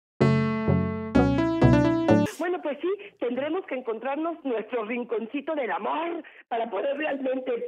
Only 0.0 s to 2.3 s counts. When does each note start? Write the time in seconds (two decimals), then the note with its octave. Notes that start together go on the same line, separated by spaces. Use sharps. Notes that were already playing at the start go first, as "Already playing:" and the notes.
0.21 F#2 C#3 F#3 A3
0.68 F#2 C#3 F#3
1.15 C#2 B2 F#3 B3 C#4
1.38 E4
1.61 C#2 B2 F#3 B3 E4
1.73 D4
1.85 E4
2.08 A2 F#3 D4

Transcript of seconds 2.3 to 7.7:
Bueno, pues sí, tendremos que encontrarnos nuestro rinconcito del amor para poder realmente